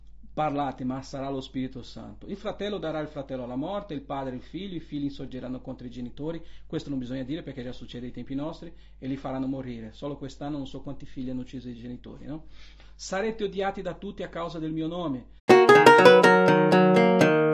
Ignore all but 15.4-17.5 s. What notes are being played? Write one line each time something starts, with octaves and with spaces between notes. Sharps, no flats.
A#3 F#4
G#4
D#3
A#4
F#3
B4
F#3 A#4
D#3
F#3
A#3
D#3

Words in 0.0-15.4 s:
parlate, ma sarà lo Spirito Santo. Il fratello darà il fratello alla morte, il padre il figlio, i figli insorgeranno contro i genitori, questo non bisogna dire perché già succede ai tempi nostri, e li faranno morire. Solo quest'anno non so quanti figli hanno ucciso i genitori. No? Sarete odiati da tutti a causa del mio nome,